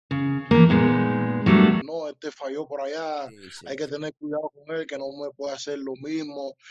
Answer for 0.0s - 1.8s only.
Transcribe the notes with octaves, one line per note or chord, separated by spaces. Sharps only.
C#3
E3 F3 A#3
A#2 G#3 B3 D#4
F#3 G3 A3 A#3 D4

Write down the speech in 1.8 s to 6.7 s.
no, este falló por allá, hay que tener cuidado con él, que no me puede hacer lo mismo.